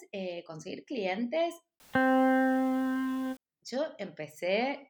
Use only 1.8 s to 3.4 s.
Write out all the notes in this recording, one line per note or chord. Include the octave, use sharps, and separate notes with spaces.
C4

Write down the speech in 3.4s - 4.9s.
yo empecé